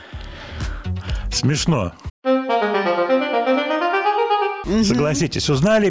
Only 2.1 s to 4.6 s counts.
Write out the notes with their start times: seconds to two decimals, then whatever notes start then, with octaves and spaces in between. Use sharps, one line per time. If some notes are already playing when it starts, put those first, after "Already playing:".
2.26 C4
2.49 A#3
2.61 G#3
2.74 G3
2.85 F3
2.97 F3
3.09 C4
3.21 D4
3.33 A#3
3.46 C4
3.57 D4
3.70 D#4
3.81 F4
3.93 G4
4.05 G#4
4.18 A#4
4.30 G#4
4.41 G4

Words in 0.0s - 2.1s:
Смешно.